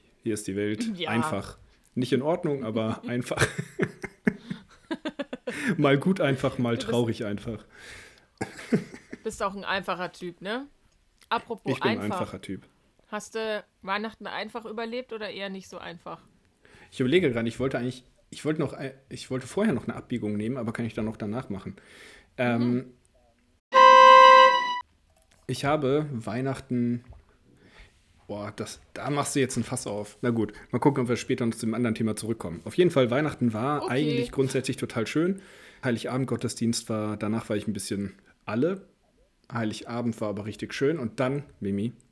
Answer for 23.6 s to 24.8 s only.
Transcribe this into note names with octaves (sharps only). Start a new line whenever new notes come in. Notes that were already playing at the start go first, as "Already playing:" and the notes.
C5 B5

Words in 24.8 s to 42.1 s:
Ich habe Weihnachten, boah, das, da machst du jetzt ein Fass auf. Na gut, mal gucken, ob wir später noch zu dem anderen Thema zurückkommen. Auf jeden Fall, Weihnachten war Okay. eigentlich grundsätzlich total schön. Heiligabend Gottesdienst war, danach war ich ein bisschen alle. Heiligabend war aber richtig schön und dann, Mimi,